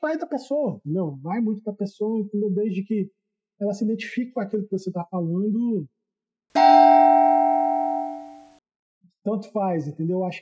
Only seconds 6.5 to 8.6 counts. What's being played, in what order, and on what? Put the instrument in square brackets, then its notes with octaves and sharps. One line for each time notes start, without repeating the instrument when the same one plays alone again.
[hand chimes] D4 E5 F#5 G5 A#5